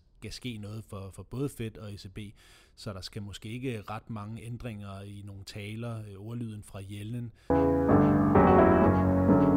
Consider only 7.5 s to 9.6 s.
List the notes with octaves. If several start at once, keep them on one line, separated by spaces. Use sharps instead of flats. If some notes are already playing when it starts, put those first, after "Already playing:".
Already playing: E2 C#3 E3 B3
A1 G2 D3 A3
F#1 E2 C#3 F#3 G4
F#4
E4
F#2 C#3 F#3 C#4
F#1 F#2 D3 F#3